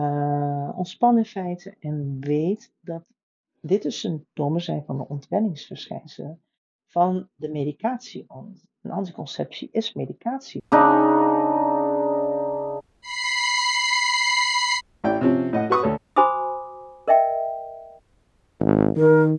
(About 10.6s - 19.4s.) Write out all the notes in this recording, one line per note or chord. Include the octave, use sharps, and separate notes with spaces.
C#3 D4 D#4
B5 C7
A1 E4 D5 G5
C3 F3 C4 C#4
A2 D#5 F#5
F#4 B4 C#6 D#6
D2 A4 C#5
F#4 C5 G#5 B5 D6 D#6
A#4 D#5 E5 G5
G#1
D#3 A#4